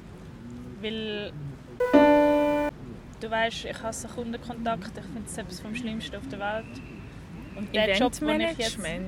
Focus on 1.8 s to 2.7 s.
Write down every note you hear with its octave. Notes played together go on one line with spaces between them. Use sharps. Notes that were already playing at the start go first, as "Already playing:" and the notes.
Already playing: B4
D4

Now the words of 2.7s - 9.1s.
du weißt, ich hasse Kundenkontakt. Ich finde es etwas vom Schlimmsten auf der Welt. Und der Job, den ich jetzt...